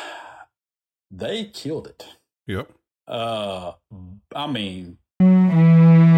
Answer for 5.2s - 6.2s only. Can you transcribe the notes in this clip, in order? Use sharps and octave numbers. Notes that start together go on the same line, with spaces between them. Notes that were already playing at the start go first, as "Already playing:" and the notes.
Already playing: F#3
E3